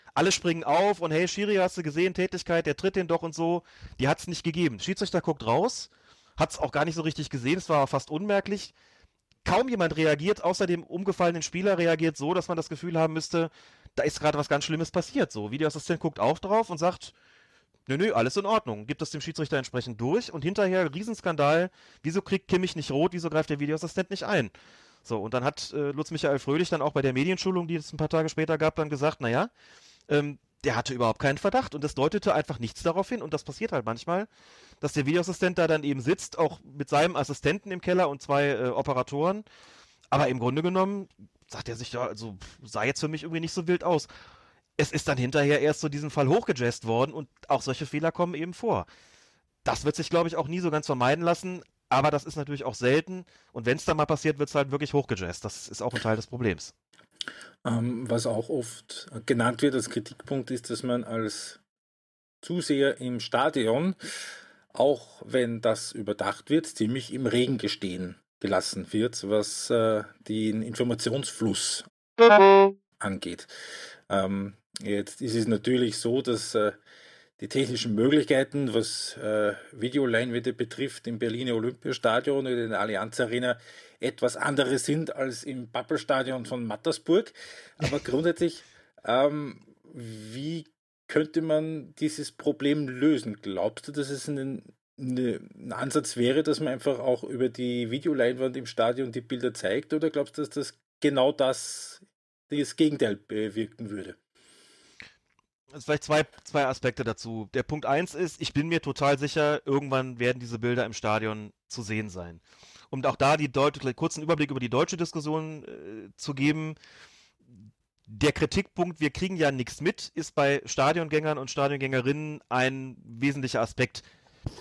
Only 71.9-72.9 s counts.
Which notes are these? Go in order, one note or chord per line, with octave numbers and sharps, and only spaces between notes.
A#3
G#3
G3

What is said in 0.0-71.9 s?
alle springen auf und hey, Schiri, hast du gesehen, Tätigkeit, der tritt den doch und so, die hat's nicht gegeben. Schiedsrichter guckt raus, hat's auch gar nicht so richtig gesehen, es war fast unmerklich. Kaum jemand reagiert, außer dem umgefallenen Spieler reagiert so, dass man das Gefühl haben müsste, da ist gerade was ganz Schlimmes passiert. So, Videoassistent guckt auch drauf und sagt, nö, nö, alles in Ordnung. Gibt es dem Schiedsrichter entsprechend durch und hinterher Riesenskandal. Wieso kriegt Kimmich nicht rot? Wieso greift der Videoassistent nicht ein? So, und dann hat äh, Lutz Michael Fröhlich dann auch bei der Medienschulung, die es ein paar Tage später gab, dann gesagt, naja, ähm, der hatte überhaupt keinen Verdacht und das deutete einfach nichts darauf hin und das passiert halt manchmal, dass der Videoassistent da dann eben sitzt, auch mit seinem Assistenten im Keller und zwei äh, Operatoren, aber im Grunde genommen sagt er sich ja, also sah jetzt für mich irgendwie nicht so wild aus. Es ist dann hinterher erst so diesen Fall hochgejazzt worden und auch solche Fehler kommen eben vor. Das wird sich, glaube ich, auch nie so ganz vermeiden lassen, aber das ist natürlich auch selten und wenn es dann mal passiert, wird es halt wirklich hochgejazzt. Das ist auch ein Teil des Problems. Ähm, was auch oft genannt wird als Kritikpunkt ist, dass man als Zuseher im Stadion, auch wenn das überdacht wird, ziemlich im Regen gestehen gelassen wird, was äh, den Informationsfluss